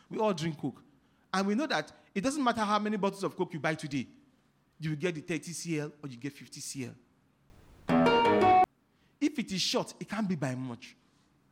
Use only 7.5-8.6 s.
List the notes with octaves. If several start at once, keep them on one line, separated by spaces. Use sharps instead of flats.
E2
A#4
G#2
F#4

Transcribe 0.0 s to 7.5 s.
We all drink Coke. And we know that it doesn't matter how many bottles of Coke you buy today, you will get the 30 cl or you get 50 cl.